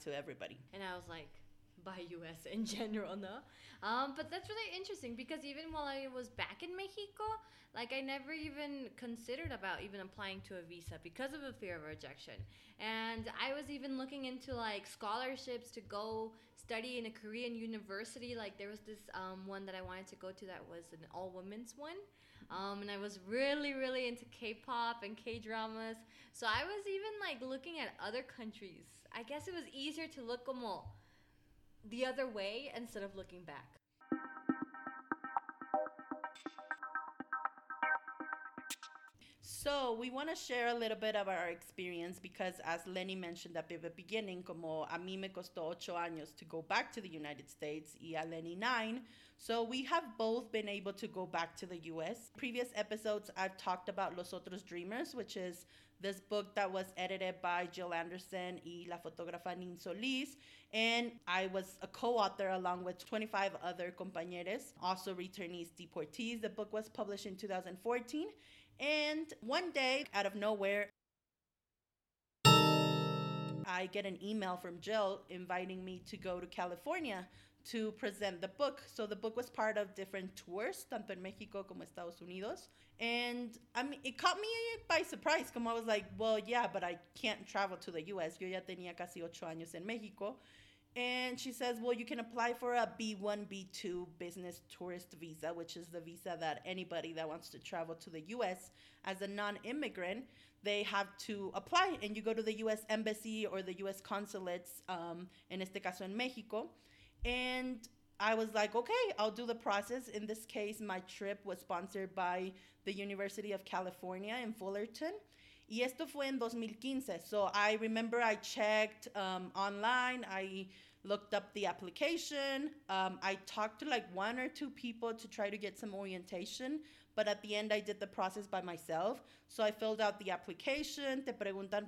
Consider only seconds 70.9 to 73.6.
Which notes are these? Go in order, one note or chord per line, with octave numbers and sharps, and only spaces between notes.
C3 D#3 G3 A4 A#5